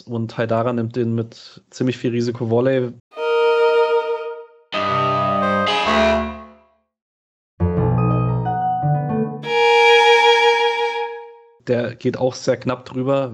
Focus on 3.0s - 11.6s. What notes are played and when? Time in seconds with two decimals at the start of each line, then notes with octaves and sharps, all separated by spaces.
3.15 A#4 D#5
4.74 G2 D#5
4.89 C3
5.42 C5
5.68 G#4 F5 B5
5.86 D2 A3
7.60 F2
7.77 B1
7.98 D#6
8.10 D#5
8.29 A#5
8.45 F#5
8.61 F#6
8.82 D3
8.94 B3
9.09 A3
9.46 A#4 G#5